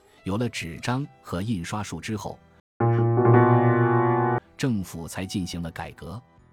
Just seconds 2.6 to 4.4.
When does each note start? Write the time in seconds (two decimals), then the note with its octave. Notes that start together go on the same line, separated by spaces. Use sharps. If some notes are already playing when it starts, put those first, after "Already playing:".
2.80 A#2
2.98 A#2
3.17 B2
3.25 A#2
3.34 B2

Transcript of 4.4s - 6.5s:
政府才进行了改革。